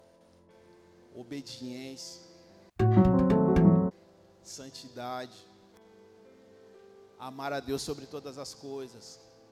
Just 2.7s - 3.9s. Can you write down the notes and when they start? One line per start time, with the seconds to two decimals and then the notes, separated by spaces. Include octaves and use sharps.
2.79 A2 F#4
2.97 F#3
3.05 C3
3.13 C4
3.19 C#3
3.30 D#3 A3
3.48 F#4
3.56 E3
3.65 F#3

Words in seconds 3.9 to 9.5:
santidade, amar a Deus sobre todas as coisas.